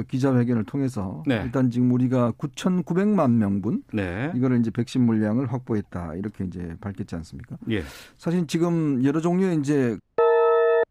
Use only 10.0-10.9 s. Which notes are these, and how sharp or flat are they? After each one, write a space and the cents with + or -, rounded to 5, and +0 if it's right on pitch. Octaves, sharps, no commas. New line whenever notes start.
A#4 +0 E5 -25 A5 -5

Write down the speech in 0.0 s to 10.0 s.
기자회견을 통해서 네. 일단 지금 우리가 9,900만 명분 네. 이거를 이제 백신 물량을 확보했다 이렇게 이제 밝혔지 않습니까? 예. 사실 지금 여러 종류의 이제